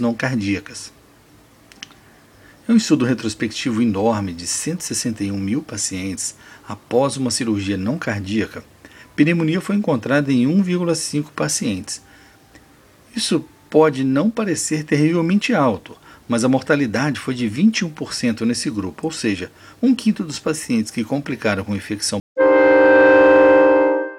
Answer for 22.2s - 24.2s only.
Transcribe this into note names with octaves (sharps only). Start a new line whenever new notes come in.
D4 D#4 G4 A#4 C5